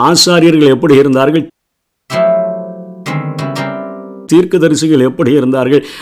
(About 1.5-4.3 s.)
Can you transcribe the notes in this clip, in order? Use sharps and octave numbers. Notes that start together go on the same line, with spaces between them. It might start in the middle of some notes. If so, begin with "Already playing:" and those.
F3 F#3 A3 E4 G4 E5
D3 D#3 G#3 B3 C4
C#3 G3 E4 F#4
G3 C4 E4 G4 A#4 D5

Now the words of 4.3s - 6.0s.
தீர்க்கதரிசிகள் எப்படி இருந்தார்கள்?